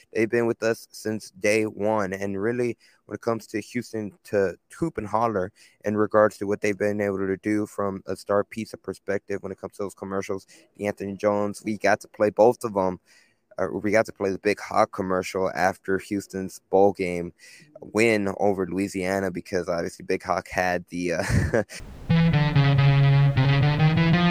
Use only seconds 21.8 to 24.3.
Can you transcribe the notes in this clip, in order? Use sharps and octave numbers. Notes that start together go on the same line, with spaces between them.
E3
D3
C#3
C#3
C3
C#3
D3
D#3
E3
F3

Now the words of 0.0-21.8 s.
they've been with us since day one. And really, when it comes to Houston to Hoop and Holler in regards to what they've been able to do from a Star Pizza perspective when it comes to those commercials, the Anthony Jones, we got to play both of them uh, we got to play the big hawk commercial after Houston's bowl game win over Louisiana because obviously Big Hawk had the uh,